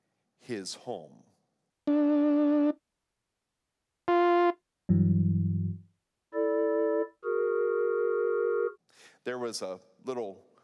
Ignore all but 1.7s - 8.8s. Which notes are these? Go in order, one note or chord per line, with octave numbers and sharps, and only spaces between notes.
D4
F4
G2 E3 F#3
E4 A4 D5
F#4 G#4 A#4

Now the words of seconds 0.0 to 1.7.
His home.